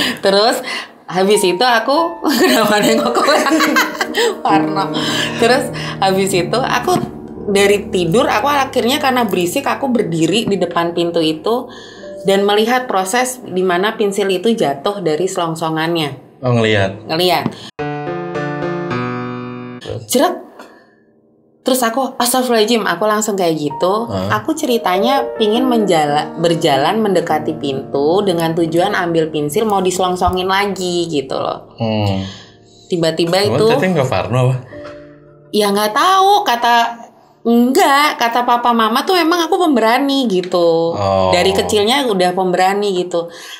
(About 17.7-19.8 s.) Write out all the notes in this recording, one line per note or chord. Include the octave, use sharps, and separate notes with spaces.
D3
F3
D3 D4
F3
B2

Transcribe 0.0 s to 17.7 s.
Terus habis itu aku kenapa nengok ke Warna. Terus habis itu aku dari tidur aku akhirnya karena berisik aku berdiri di depan pintu itu dan melihat proses di mana pensil itu jatuh dari selongsongannya. oh ngelihat. Ngeliat.